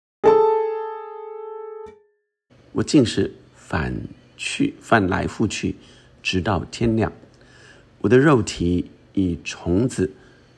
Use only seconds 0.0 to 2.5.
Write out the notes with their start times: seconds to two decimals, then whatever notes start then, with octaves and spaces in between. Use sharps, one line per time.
0.24 G#4 A4 A5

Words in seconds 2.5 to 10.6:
我竟是反去翻来覆去，直到天亮。我的肉体以虫子。